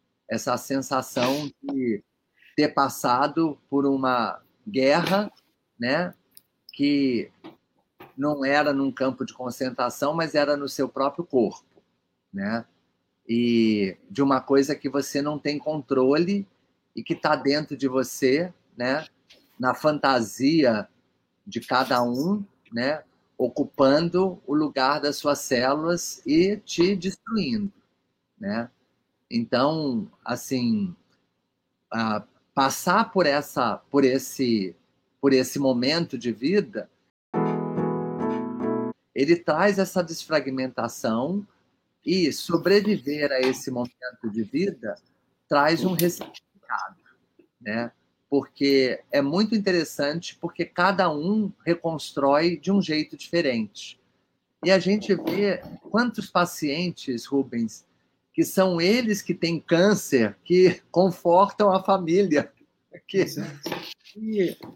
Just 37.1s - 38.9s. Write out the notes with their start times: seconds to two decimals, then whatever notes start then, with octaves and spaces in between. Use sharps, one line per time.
37.34 E3 G#3 B3 F#4 A4
37.76 E3 G#3 B3 F#4 A4
38.19 B2 A3 E4 A4
38.60 B2 A3 E4 A4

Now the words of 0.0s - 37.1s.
essa sensação de ter passado por uma guerra, né? Que não era num campo de concentração, mas era no seu próprio corpo, né? E de uma coisa que você não tem controle e que está dentro de você, né? Na fantasia de cada um, né? Ocupando o lugar das suas células e te destruindo, né? Então, assim, passar por essa, por esse, por esse momento de vida,